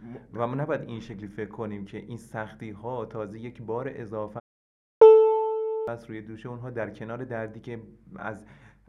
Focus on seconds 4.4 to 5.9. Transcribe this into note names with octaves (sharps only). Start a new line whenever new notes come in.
A4